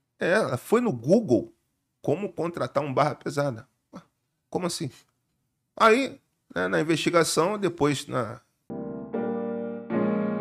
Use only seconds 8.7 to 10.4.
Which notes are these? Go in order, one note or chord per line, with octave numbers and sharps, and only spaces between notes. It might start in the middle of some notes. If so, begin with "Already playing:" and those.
Already playing: D2 C3 E3 G3 A#3
A#2 G3 A#3 D4
A#2 F3 G#3 C#4